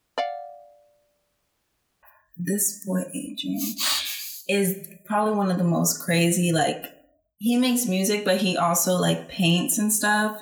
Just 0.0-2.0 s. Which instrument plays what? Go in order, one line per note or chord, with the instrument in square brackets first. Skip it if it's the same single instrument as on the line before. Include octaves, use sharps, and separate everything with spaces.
[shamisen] D5 F5 F#5